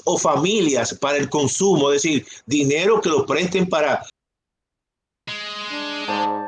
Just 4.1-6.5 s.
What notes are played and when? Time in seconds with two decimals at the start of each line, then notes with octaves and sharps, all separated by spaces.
5.28 G#3
5.71 D4
6.08 G#2 C5 D5 A5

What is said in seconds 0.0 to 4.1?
o familias para el consumo, es decir, dinero que lo presten para,